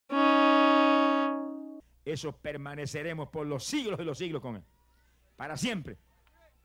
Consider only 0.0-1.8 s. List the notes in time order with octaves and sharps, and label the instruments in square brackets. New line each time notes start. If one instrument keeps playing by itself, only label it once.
[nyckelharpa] C#4 D#4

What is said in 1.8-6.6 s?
eso permaneceremos por los siglos y los siglos con Él. Para siempre.